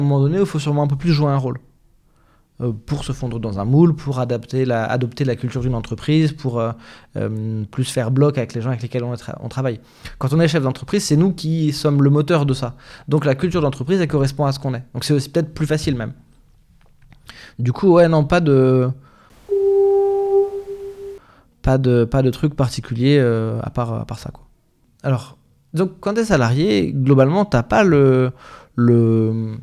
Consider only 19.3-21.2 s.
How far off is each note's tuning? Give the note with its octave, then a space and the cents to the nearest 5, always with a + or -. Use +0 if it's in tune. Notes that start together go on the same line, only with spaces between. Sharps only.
G4 +15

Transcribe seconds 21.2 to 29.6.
pas de, pas de truc particulier à, part, à part ça. Quoi. Alors, donc quand tu es salarié, globalement, tu n'as pas le, le,